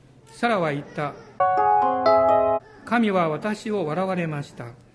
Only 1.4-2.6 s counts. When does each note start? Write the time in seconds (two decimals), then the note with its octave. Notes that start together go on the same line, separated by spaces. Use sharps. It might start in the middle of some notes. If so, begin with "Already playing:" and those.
Already playing: C#5 F#5
1.57 G#4
1.82 C4
2.06 G#4 E5
2.28 D#5